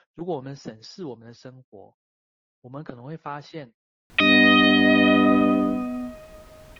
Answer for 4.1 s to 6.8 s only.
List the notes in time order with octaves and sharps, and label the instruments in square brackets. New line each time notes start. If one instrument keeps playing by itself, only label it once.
[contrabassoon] G2 [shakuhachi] B3 [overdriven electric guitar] D#5